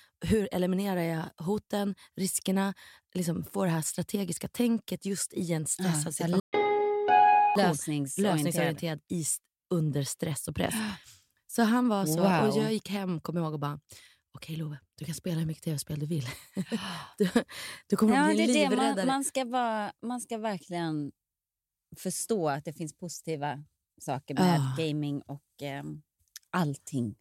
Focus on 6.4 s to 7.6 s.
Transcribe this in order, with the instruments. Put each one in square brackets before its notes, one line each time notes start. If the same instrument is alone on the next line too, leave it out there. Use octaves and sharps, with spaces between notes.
[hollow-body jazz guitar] G#4
[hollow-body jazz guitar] F#5 [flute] G#5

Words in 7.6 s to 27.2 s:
lösningsorienterad. Lösningsorienterad i, under stress och press. Så han var så, Wow. och jag gick hem, kom ihåg, och bara Okej Love, du kan spela hur mycket tv-spel du vill. du, du kommer Ja, att det bli det. livräddare. Man, man, ska vara, man ska verkligen förstå att det finns positiva saker med Ah. gaming och eh, allting.